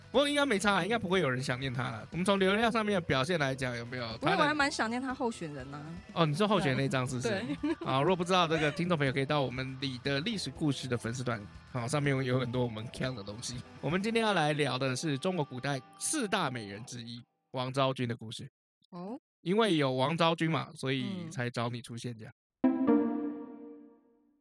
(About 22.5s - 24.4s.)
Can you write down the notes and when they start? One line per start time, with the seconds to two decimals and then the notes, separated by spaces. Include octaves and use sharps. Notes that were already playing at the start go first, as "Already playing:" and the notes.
22.64 C4 E4
22.87 A#3 D4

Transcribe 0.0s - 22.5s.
不过应该没差，应该不会有人想念他了。我们从流量上面的表现来讲，有没有？不过我还蛮想念他候选人呢、啊。哦，你说候选人那张是不是？对。好，如果不知道这个听众朋友，可以到我们里的历史故事的粉丝团，好，上面有很多我们看的东西。我们今天要来聊的是中国古代四大美人之一王昭君的故事。哦。因为有王昭君嘛，所以才找你出现这样。